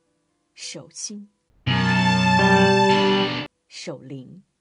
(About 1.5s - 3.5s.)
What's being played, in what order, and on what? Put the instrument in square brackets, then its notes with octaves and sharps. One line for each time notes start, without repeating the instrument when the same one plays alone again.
[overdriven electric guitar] F#2 [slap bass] B2 G#3 [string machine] A5
[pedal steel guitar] G3
[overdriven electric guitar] B2 D4